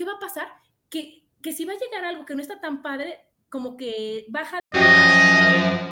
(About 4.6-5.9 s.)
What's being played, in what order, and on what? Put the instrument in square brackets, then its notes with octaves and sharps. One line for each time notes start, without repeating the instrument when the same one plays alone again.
[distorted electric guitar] F#2 [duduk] F3 [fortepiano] F#4 G4 [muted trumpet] D#5